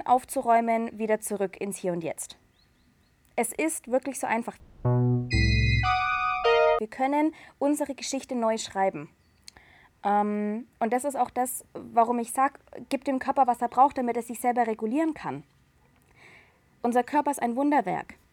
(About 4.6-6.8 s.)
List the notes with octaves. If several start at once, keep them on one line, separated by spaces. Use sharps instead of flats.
B2
C2 A2 B6 C7 D#7
F#5 D6 D#6
A#4 D#5 F5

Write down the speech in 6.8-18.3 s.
Wir können unsere Geschichte neu schreiben. Ähm, und das ist auch das, warum ich sage, gib dem Körper, was er braucht, damit er sich selber regulieren kann. Unser Körper ist ein Wunderwerk.